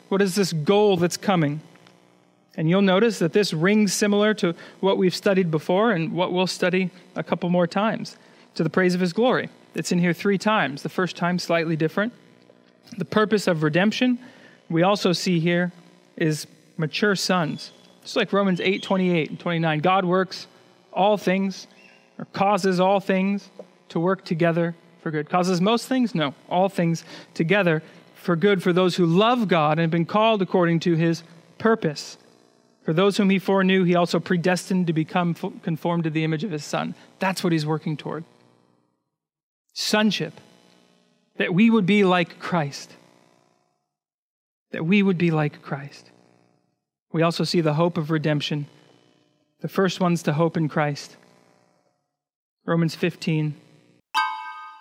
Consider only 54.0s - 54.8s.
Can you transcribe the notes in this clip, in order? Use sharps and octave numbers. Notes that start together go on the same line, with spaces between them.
A5 B5 C6 D#6 G6 C#7